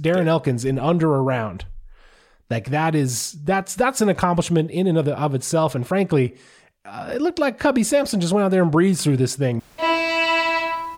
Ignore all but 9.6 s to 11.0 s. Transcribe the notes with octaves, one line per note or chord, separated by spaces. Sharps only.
E4